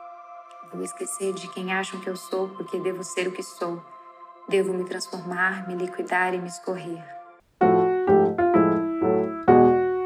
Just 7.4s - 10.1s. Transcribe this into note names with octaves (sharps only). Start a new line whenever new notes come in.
A2 F3 A3 F#4
G#2 F3 A3 G4
F4
A2 F3 G#3 E4
A2 F#3 A3
E2 B2 G#3 F#4